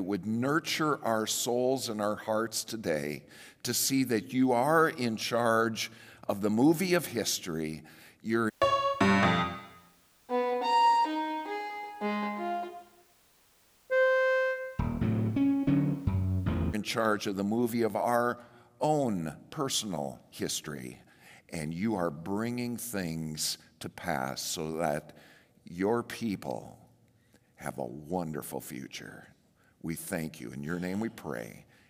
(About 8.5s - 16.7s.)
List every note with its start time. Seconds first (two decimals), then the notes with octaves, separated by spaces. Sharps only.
8.62 C#5
9.01 G2
9.23 F2
10.30 B3
10.63 A#5
11.07 D#4
11.47 G#4
12.02 G#3
12.37 F4
13.91 C5
14.79 D#1
15.01 A2 C3 F#3
15.36 C#4
15.67 D3 F#3 C#4
16.07 F#2
16.46 A1 E2 D#3 F3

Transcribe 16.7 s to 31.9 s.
in charge of the movie of our own personal history. And you are bringing things to pass so that your people have a wonderful future. We thank you. In your name we pray.